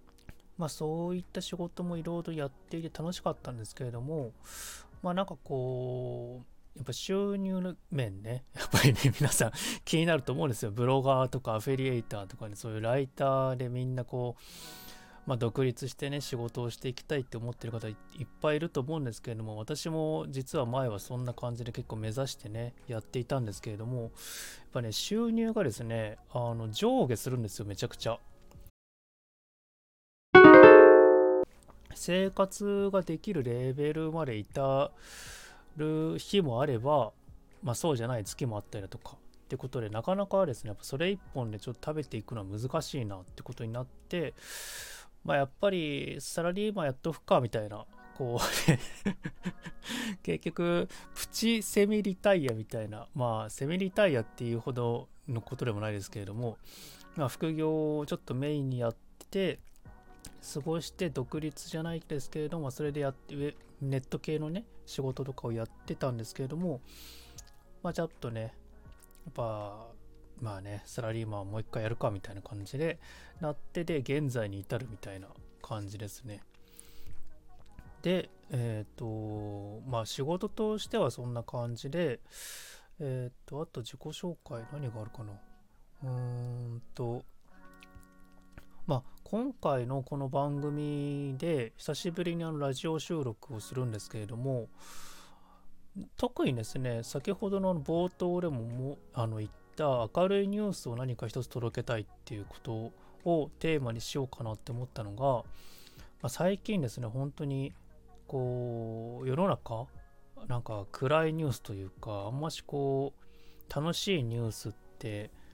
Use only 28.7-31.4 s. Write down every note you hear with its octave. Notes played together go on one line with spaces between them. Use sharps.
F#4
D#4
C5
A4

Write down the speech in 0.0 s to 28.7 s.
まあそういった仕事もいろいろやっていて楽しかったんですけれども、まあなんかこう、やっぱ収入面ね、 やっぱりね、皆さん気になると思うんですよ。ブロガーとかアフィリエイターとかね、そういうライターでみんなこう、まあ、独立してね、仕事をしていきたいって思ってる方いっぱいいると思うんですけれども、私も実は前はそんな感じで結構目指してね、やっていたんですけれども、やっぱね、収入がですね、あの、上下するんですよ、めちゃくちゃ。